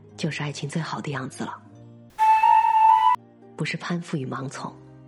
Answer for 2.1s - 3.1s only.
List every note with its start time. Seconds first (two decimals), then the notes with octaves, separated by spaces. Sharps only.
2.19 A5
2.43 A#5
2.54 A5
2.90 B5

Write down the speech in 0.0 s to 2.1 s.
就是爱情最好的样子了。